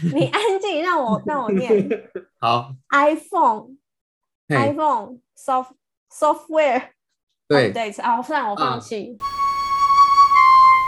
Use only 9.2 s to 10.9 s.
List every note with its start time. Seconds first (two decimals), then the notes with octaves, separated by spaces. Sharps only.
9.22 C#6
10.36 C6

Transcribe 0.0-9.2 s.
你安静，让我让我念。好，iPhone，iPhone Soft Software。对对啊，算我放弃。